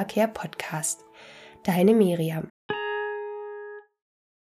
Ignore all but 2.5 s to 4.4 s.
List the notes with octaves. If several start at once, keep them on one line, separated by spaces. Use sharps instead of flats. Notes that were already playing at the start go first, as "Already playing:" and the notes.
G#4 A#5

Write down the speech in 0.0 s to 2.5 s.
Care Podcast. Deine Miriam.